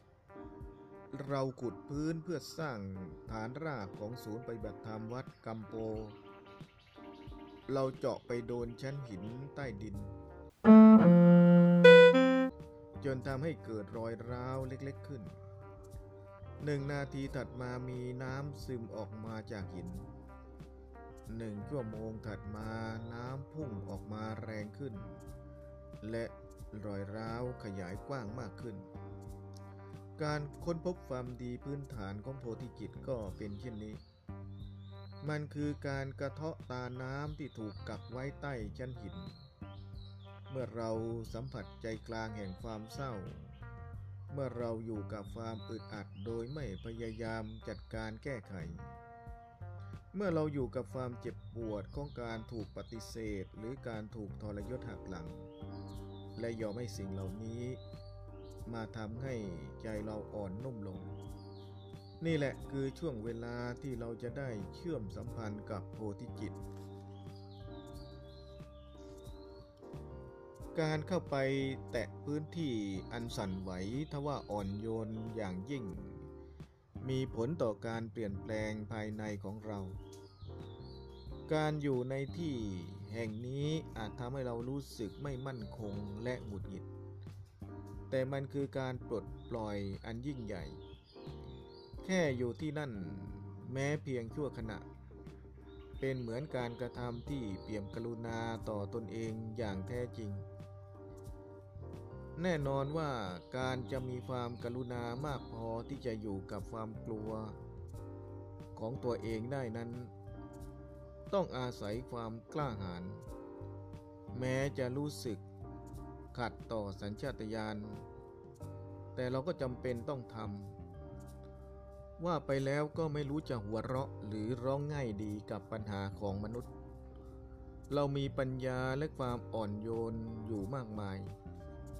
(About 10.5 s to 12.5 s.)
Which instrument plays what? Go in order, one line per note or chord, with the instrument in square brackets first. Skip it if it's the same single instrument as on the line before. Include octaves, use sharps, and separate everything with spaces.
[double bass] A3
F3
[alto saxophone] B4
C4